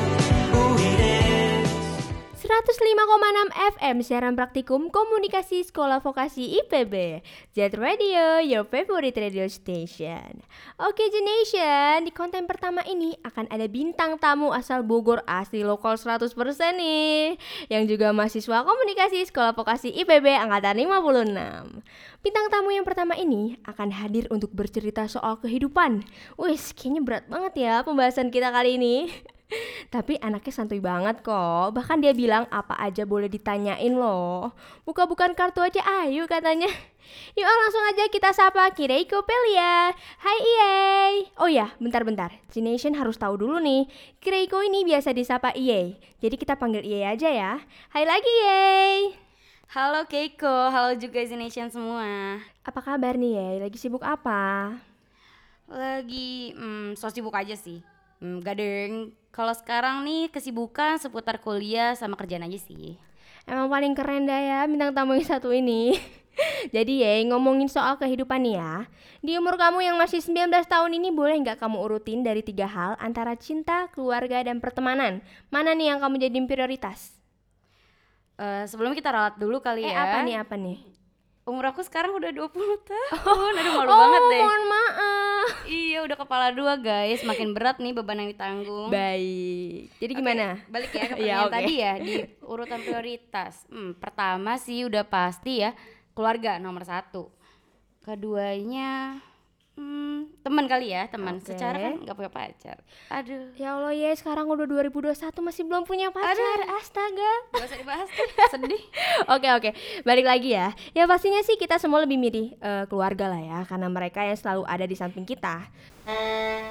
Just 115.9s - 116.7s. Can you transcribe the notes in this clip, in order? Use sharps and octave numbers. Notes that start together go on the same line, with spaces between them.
A3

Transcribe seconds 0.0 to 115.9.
105,6 FM siaran praktikum komunikasi sekolah vokasi IPB Jet Radio, your favorite radio station. Oke Generation, di konten pertama ini akan ada bintang tamu asal Bogor asli lokal 100% nih Yang juga mahasiswa komunikasi sekolah vokasi IPB angkatan 56 Bintang tamu yang pertama ini akan hadir untuk bercerita soal kehidupan. Wih, kayaknya berat banget ya pembahasan kita kali ini Tapi anaknya santuy banget kok. Bahkan dia bilang apa aja boleh ditanyain loh. Buka-bukan kartu aja ayo katanya. Yuk langsung aja kita sapa Kireiko Pelia. Hai Iye. Oh ya, bentar-bentar. Generation harus tahu dulu nih. Kireiko ini biasa disapa Iye. Jadi kita panggil Iye aja ya. Hai lagi Iye. Halo Keiko, halo juga Nation semua. Apa kabar nih Iye? Lagi sibuk apa? Lagi hmm, so sibuk aja sih. Hmm, gak ada yang kalau sekarang nih kesibukan seputar kuliah sama kerjaan aja sih. Emang paling keren dah ya bintang tamu yang satu ini. Jadi ya ngomongin soal kehidupan nih ya. Di umur kamu yang masih 19 tahun ini boleh nggak kamu urutin dari tiga hal antara cinta, keluarga, dan pertemanan? Mana nih yang kamu jadiin prioritas? Eh, sebelum kita ralat dulu kali Eh ya. apa nih apa nih? Umur aku sekarang udah 20 tahun. Aduh malu banget deh. Oh, mohon maaf. Iya, udah kepala dua guys. Makin berat nih beban yang ditanggung. Baik. Jadi gimana? Balik ya ke Iya, pertanyaan oke. tadi ya di urutan prioritas. Hmm, pertama sih udah pasti ya keluarga nomor satu. Keduanya hmm, teman kali ya teman. Oke. Secara kan nggak punya pacar. Aduh. Ya Allah ya sekarang udah 2021 masih belum punya pacar. Astaga. Gak usah dibahas sedih. Oke oke, balik lagi ya. Ya pastinya sih kita semua lebih milih eh, keluarga lah ya, karena mereka yang selalu ada di samping kita.